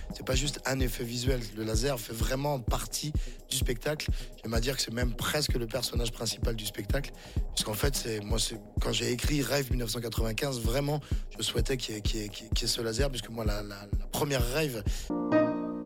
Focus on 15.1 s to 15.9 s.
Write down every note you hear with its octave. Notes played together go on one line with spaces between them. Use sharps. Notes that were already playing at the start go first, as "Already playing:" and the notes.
Already playing: F3 A#3 D4
D#4 D#5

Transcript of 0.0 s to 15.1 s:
c'est pas juste un effet visuel. Le laser fait vraiment partie du spectacle. J'aime à dire que c'est même presque le personnage principal du spectacle, puisqu'en fait, c'est moi, c'est quand j'ai écrit Rêve 1995, vraiment, je souhaitais qu'il y, qu y, ait ce laser, puisque moi, la, la, la première rêve